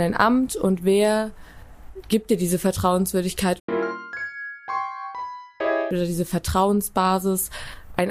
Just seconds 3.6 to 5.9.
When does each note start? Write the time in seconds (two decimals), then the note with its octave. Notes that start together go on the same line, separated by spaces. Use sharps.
3.68 G3 A#3 C#4 E4 F4 A#4
3.83 C6 F6
4.13 G#6 C#7
4.68 G5 C6 C#6
5.15 B5
5.60 E4 G4 G#4 C#5 D#5 E5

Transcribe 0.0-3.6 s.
ein Amt und wer gibt dir diese Vertrauenswürdigkeit